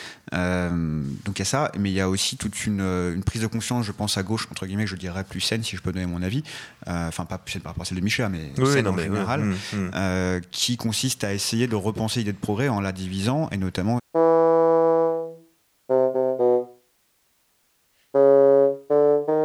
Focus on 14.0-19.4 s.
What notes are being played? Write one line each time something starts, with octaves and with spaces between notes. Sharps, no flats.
E3
C3
C3
B2
C#3
D3
D#3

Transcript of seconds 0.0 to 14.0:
Euh, donc il y a ça, mais il y a aussi toute une, une, prise de conscience, je pense à gauche, entre guillemets, je dirais plus saine, si je peux donner mon avis. Euh, enfin, pas plus saine par rapport à celle de Michel, mais saine en général, hum. euh, qui consiste à essayer de repenser l'idée de progrès en la divisant, et notamment,